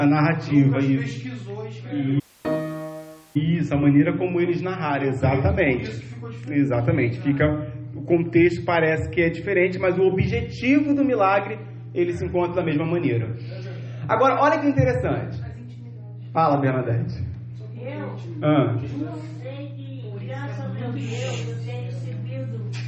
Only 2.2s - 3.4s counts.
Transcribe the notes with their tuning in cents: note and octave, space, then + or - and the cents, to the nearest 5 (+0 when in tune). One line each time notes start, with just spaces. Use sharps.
D#3 +20 D#5 +0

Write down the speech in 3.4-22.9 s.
Isso, a maneira como eles narraram, Por exatamente. isso que ficou diferente. Exatamente. Fica, o contexto parece que é diferente, mas o objetivo do milagre ele se encontra da mesma maneira. Agora, olha que interessante. Fala, Bernadette. Eu Ah, sei que, graças a meu Deus, eu tenho recebido